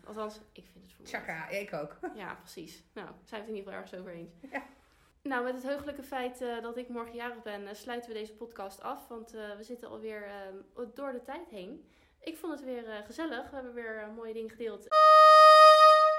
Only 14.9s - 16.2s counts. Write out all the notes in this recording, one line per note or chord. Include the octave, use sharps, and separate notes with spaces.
D#5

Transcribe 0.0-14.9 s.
Althans, ik vind het vermoeiend. Ja, ik ook. Ja, precies. Nou, zijn we het in ieder geval ergens over eens. Ja. Nou, met het heugelijke feit eh, dat ik morgen jarig ben, eh, sluiten we deze podcast af. Want eh, we zitten alweer door de tijd heen. Ik vond het weer gezellig. We hebben weer eh, mooie dingen gedeeld.